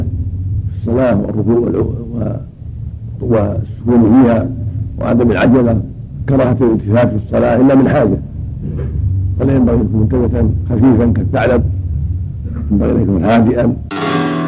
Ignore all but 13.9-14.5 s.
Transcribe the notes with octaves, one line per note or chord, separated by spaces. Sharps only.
G2
E2
C#3
B2
E2